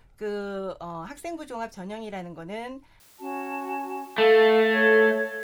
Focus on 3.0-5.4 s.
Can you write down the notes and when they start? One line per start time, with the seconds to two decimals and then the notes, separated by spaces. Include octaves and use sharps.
3.19 C#4 F#4 A5
4.18 A3 A4 F5
4.72 A4 C#5 G#6